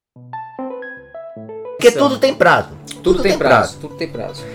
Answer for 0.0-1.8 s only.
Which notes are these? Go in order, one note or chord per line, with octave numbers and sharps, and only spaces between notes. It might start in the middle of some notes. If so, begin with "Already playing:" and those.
B2
A5
C4
B4
G#6
C#2
E5
A2
A4
B4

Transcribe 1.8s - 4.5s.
Porque tudo tem prazo. Tudo tem prazo, tudo tem prazo.